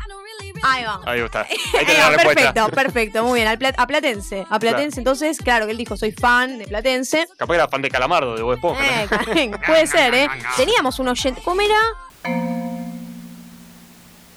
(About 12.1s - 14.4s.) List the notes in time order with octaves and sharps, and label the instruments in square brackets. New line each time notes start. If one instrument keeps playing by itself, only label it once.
[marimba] F3 A#3 B3 C5